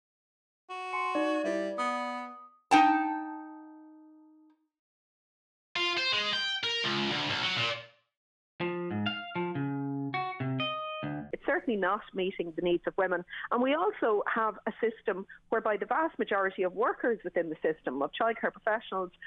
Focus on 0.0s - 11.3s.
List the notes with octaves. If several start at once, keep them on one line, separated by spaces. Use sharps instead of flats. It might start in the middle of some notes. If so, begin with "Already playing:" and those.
F#4
G#5 C6 C#7
D#4 D5
G3 E4 B4 E5
B3 D#6
D#4 G5 A5
F4
C5
G#3
G5
A#4
C#2
D2
B1
F#3
A#2
F3
G#2
F5
F3
C#3
F#4
C3
D#5
D2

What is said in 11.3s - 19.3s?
It's certainly not meeting the needs of women. And we also have a system whereby the vast majority of workers within the system of childcare professionals